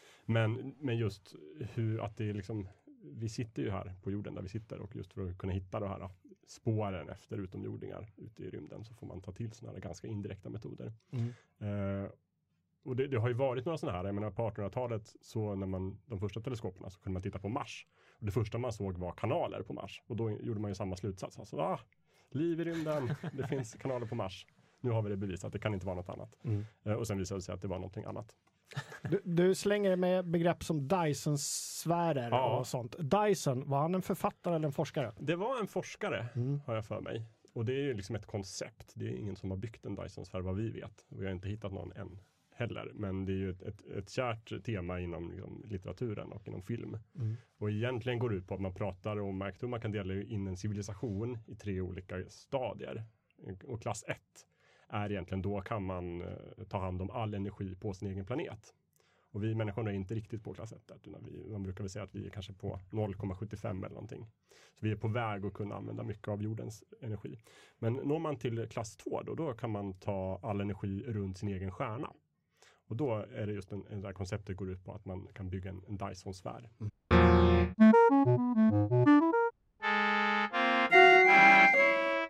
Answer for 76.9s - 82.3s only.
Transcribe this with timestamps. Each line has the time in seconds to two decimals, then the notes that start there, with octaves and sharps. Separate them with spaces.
77.11 E2 A#2 F3 F#3
77.80 A3
77.93 A#4
78.10 C#4
78.25 B2
78.37 B3
78.55 A3
78.71 G#2
78.90 B2
79.06 D4
79.21 E4
79.33 A#4
79.82 G#3 A4
80.52 A#3 C4 F4
80.91 F#4 F5 A#5 C7
81.27 G3 C#4 E4 G5
81.77 E4 C#5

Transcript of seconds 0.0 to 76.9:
Men, men just hur att det är liksom, vi sitter ju här på jorden där vi sitter och just för att kunna hitta de här spåren efter utomjordingar ute i rymden så får man ta till sådana här ganska indirekta metoder. Mm. Eh, och det, det har ju varit några sådana här, jag menar på 1800-talet så när man, de första teleskoperna så kunde man titta på Mars. Och det första man såg var kanaler på Mars. Och då gjorde man ju samma slutsats. Alltså, ah, liv i rymden, det finns kanaler på Mars. Nu har vi det bevisat, det kan inte vara något annat. Mm. Eh, och sen visade det sig att det var någonting annat. Du, du slänger med begrepp som Dyson-sfärer Ja. och sånt. Dyson, var han en författare eller en forskare? Det var en forskare, Mm. har jag för mig. Och det är ju liksom ett koncept. Det är ingen som har byggt en Dyson-sfär vad vi vet. Vi har inte hittat någon än heller. Men det är ju ett, ett, ett kärt tema inom liksom, litteraturen och inom film. Mm. Och egentligen går det ut på att man pratar om, jag tror man kan dela in en civilisation i tre olika stadier. Och klass 1 är egentligen då kan man eh, ta hand om all energi på sin egen planet. Och vi människor är inte riktigt på klass 1 där, utan vi, man brukar väl säga att vi är kanske på 0,75 eller någonting. Så vi är på väg att kunna använda mycket av jordens energi. Men når man till klass 2 då, då kan man ta all energi runt sin egen stjärna. Och då är det just en, en det här konceptet går ut på att man kan bygga en, en Dyson-sfär